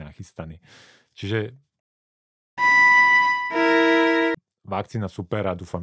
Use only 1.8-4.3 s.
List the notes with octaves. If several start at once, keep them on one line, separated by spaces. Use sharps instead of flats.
B5
E4 A#4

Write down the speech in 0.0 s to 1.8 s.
nachystaní. Čiže